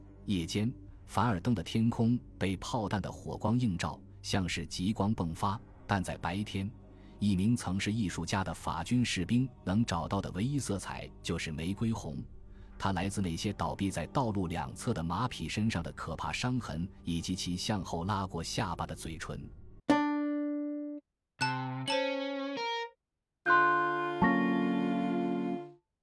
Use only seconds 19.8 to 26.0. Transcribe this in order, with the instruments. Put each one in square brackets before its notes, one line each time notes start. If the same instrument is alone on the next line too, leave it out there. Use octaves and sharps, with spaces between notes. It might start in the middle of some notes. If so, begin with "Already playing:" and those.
[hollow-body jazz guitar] D4
[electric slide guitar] C3 [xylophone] A5 F#6
[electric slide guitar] C#4 [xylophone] C5 A5 F#7
[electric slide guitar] A#4
[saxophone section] D3 F4 [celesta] C6 F#6 G6
[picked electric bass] F#3 A#3 C#4 [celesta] A5 C#6 A#6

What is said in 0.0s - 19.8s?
夜间，凡尔登的天空被炮弹的火光映照，像是极光迸发；但在白天，一名曾是艺术家的法军士兵能找到的唯一色彩就是玫瑰红，它来自那些倒闭在道路两侧的马匹身上的可怕伤痕，以及其向后拉过下巴的嘴唇。